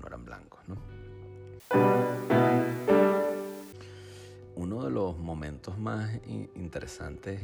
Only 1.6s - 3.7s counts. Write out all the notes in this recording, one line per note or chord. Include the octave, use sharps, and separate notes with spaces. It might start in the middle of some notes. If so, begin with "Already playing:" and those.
B2 G3 D4 B4
B2 B3 E4
G3 D4 A4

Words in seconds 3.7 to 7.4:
Uno de los momentos más interesantes